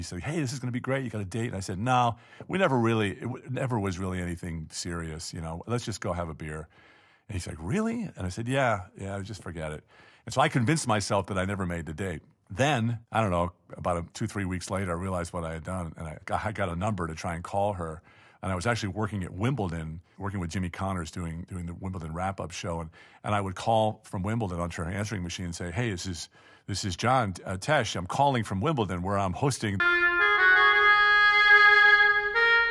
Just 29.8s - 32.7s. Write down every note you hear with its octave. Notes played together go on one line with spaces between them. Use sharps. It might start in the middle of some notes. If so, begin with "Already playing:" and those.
Already playing: F4
G#4
F#4
G#4
G#4
A#4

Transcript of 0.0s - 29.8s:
said, "Hey, this is going to be great. You got a date?" And I said, "No, we never really. It w- never was really anything serious. You know, let's just go have a beer." And he's like, "Really?" And I said, "Yeah, yeah. Just forget it." And so I convinced myself that I never made the date. Then I don't know, about a, two three weeks later, I realized what I had done, and I got, I got a number to try and call her. And I was actually working at Wimbledon, working with Jimmy Connors, doing doing the Wimbledon wrap up show, and and I would call from Wimbledon onto her answering machine and say, "Hey, this is." This is John uh, Tesh. I'm calling from Wimbledon where I'm hosting.